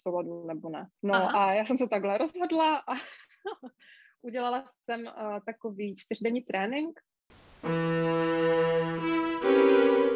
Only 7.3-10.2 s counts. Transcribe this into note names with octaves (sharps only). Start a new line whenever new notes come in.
E3
E4
C4 C#4 G4 A#4 B4